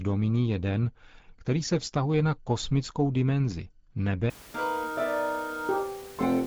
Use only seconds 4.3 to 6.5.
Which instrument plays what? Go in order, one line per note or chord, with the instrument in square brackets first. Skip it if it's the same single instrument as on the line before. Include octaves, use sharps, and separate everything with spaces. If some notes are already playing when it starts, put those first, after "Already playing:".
[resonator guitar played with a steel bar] A#3 B4 [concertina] D#4 A#4
[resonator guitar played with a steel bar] B3 D5 [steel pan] E5
[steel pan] G4
[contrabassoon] F1 [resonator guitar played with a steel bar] A4 F#5 G5 [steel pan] C6